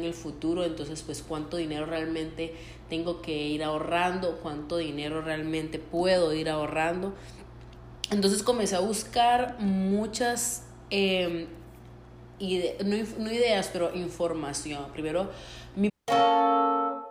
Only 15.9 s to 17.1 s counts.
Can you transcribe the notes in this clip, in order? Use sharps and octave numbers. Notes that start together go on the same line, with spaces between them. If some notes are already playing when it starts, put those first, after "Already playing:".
A#3 C#4 A4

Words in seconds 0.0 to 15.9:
en el futuro, entonces pues cuánto dinero realmente tengo que ir ahorrando, cuánto dinero realmente puedo ir ahorrando entonces comencé a buscar muchas, em, no, ideas, pero información. Primero, mi